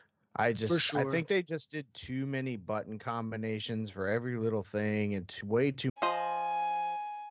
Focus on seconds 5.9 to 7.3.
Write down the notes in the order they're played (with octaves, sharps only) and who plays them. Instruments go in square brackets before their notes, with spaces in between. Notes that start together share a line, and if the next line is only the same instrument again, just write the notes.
[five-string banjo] F3 C5 D#5 [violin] G#5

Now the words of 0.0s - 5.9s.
I just I sure. think they just did too many button combinations for every little thing and way too